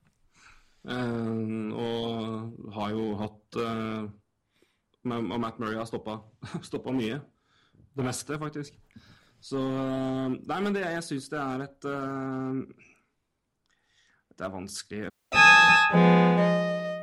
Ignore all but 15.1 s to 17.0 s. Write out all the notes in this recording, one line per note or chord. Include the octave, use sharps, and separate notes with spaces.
G#5 A5 D#6 E6
F3 G#3 B3
D#5